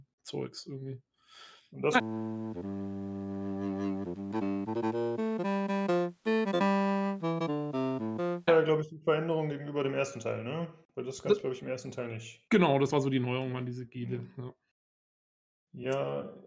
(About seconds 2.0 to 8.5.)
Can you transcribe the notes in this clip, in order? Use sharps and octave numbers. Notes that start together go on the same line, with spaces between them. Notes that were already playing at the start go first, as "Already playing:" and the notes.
Already playing: A2
F2
G2
F2
G2
A2
G2
A2
A#2
A2
A#2
A3
F3
G3
G3
F3
A3
G3
F3
G3
E3
E3
D3
C3
A2
F3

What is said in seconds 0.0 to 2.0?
Zeugs irgendwie. Und das ah.